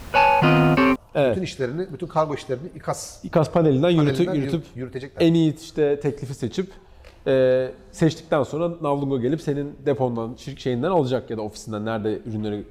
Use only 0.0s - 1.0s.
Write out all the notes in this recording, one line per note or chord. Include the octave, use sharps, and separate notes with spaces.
B4 C#5 G#5 A5
D#3 B3 C4 F4 D#5
C4 G4 A4 C#5